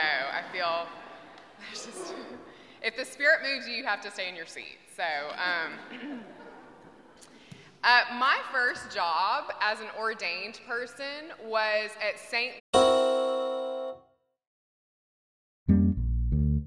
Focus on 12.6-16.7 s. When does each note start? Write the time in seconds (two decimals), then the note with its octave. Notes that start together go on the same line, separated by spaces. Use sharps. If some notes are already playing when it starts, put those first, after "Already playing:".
12.74 C4 E4 F#4 A#4 C5
15.68 F2 G3 A#3 C#4
15.97 A#1
16.32 D2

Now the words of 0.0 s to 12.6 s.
I feel just, if the Spirit moves you, you have to stay in your seat. So, um, Uh, my first job as an ordained person was at St.